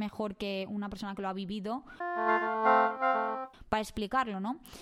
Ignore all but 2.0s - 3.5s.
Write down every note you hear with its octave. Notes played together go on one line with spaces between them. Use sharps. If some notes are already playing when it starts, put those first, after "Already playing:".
Already playing: F4
A3
F5
A3
C4 F5
C4
F5
A3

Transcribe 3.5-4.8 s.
para explicarlo, ¿no?